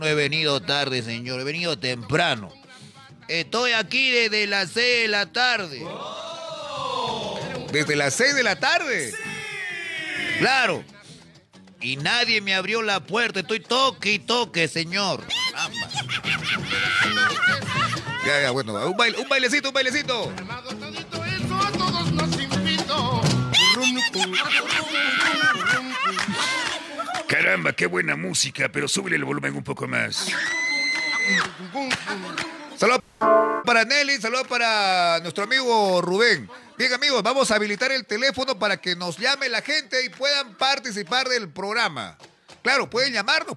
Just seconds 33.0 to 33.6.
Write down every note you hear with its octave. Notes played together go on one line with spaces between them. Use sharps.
A3 D4 F4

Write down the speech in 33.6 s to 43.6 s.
para Nelly, saludos para nuestro amigo Rubén. Bien, amigos, vamos a habilitar el teléfono para que nos llame la gente y puedan participar del programa. Claro, pueden llamarnos,